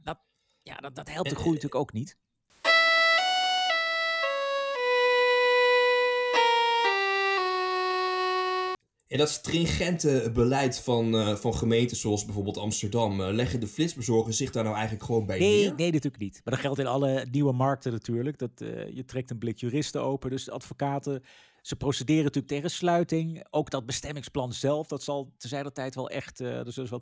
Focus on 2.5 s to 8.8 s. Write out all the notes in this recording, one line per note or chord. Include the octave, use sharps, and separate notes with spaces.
E5
F#5
E5
C#5
B4
A#4
G4
F#4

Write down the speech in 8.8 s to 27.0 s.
En dat stringente beleid van, eh, van gemeenten zoals bijvoorbeeld Amsterdam, eh, leggen de flitsbezorgers zich daar nou eigenlijk gewoon bij Nee, neer? nee, natuurlijk niet. Maar dat geldt in alle nieuwe markten natuurlijk. Dat, eh, je trekt een blik juristen open. Dus advocaten, ze procederen natuurlijk tegen sluiting. Ook dat bestemmingsplan zelf, dat zal te zijner tijd wel echt, eh er zullen ze